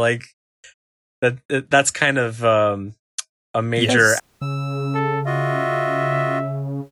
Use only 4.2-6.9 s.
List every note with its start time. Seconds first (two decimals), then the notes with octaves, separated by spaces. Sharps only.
4.42 C#3 E6
4.94 A4
5.26 F4 F#4 D#5 E5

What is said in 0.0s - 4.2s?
Like that. that- That's kind of um, a major Yes.